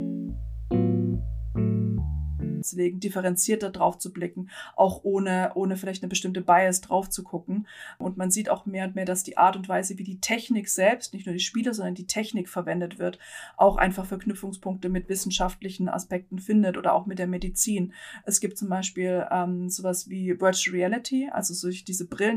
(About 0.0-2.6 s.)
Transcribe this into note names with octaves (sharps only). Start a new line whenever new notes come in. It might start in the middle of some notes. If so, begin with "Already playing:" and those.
Already playing: F3 A3 C#4
A1
A2 F#3 B3 F4
A1
A2 F#3 A3
D2
D3 F3 A3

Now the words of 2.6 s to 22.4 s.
zu legen, differenzierter drauf zu blicken, auch ohne, ohne vielleicht eine bestimmte Bias drauf zu gucken. Und man sieht auch mehr und mehr, dass die Art und Weise, wie die Technik selbst, nicht nur die Spiele, sondern die Technik verwendet wird, auch einfach Verknüpfungspunkte mit wissenschaftlichen Aspekten findet oder auch mit der Medizin. Es gibt zum Beispiel ähm, sowas wie Virtual Reality, also solche diese Brillen,